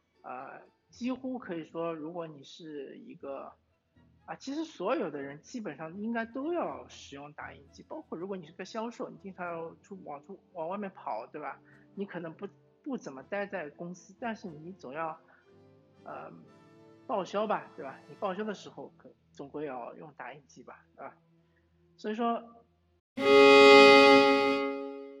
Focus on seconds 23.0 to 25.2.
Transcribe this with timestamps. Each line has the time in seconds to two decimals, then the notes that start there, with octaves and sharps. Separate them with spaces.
23.22 C#4 G#4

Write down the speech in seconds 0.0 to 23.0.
啊，几乎可以说，如果你是一个，啊，其实所有的人基本上应该都要使用打印机，包括如果你是个销售，你经常要出往出往外面跑，对吧？你可能不不怎么待在公司，但是你总要，呃，报销吧，对吧？你报销的时候可总归要用打印机吧，啊，所以说，